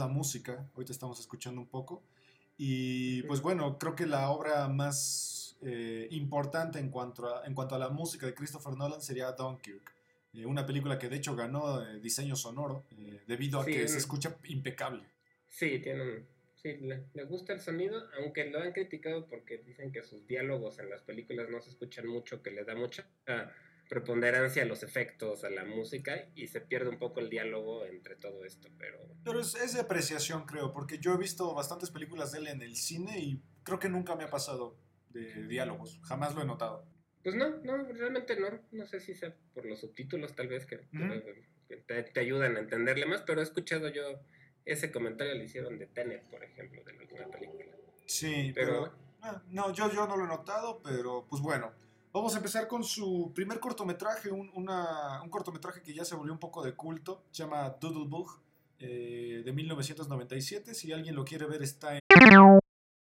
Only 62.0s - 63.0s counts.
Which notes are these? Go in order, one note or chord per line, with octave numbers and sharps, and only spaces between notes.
G4
F3
C4
A3
G3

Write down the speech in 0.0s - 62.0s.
la música. Ahorita estamos escuchando un poco. Y pues bueno, creo que la obra más eh, importante en cuanto, a, en cuanto a la música de Christopher Nolan sería Dunkirk. Eh, una película que de hecho ganó eh, diseño sonoro debido a sí, que se escucha impecable. Sí, tiene sí, le, le, gusta el sonido, aunque lo han criticado porque dicen que sus diálogos en las películas no se escuchan mucho, que le da mucha preponderancia a los efectos, a la música y se pierde un poco el diálogo entre todo esto, pero... Pero es, es, de apreciación, creo, porque yo he visto bastantes películas de él en el cine y creo que nunca me ha pasado de diálogos, jamás lo he notado. Pues no, no, realmente no, no sé si sea por los subtítulos tal vez que, que te, te, ayudan a entenderle más, pero he escuchado yo ese comentario le hicieron de Tenet, por ejemplo, de la última película. Sí, pero... pero eh, no, yo, yo no lo he notado, pero pues bueno. Vamos a empezar con su primer cortometraje, un, una, un cortometraje que ya se volvió un poco de culto, se llama Doodle Bug, eh, de 1997. Si alguien lo quiere ver, está